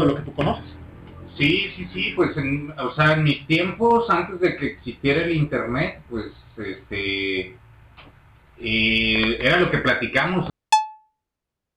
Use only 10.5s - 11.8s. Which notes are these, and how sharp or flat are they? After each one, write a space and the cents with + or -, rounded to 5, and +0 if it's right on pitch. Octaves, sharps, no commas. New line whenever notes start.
A5 -30